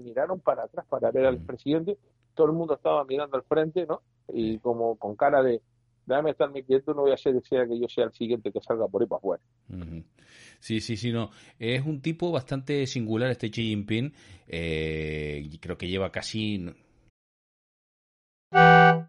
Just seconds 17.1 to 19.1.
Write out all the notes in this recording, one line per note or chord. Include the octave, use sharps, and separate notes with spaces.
E3 G4 F#5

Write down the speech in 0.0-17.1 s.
miraron para atrás para ver al presidente. Todo el mundo estaba mirando al frente, ¿no? Y como con cara de, déjame estarme quieto, no voy a hacer que yo sea el siguiente que salga por ahí para afuera. Sí, sí, sí, no. Es un tipo bastante singular este Xi Jinping. Eh, creo que lleva casi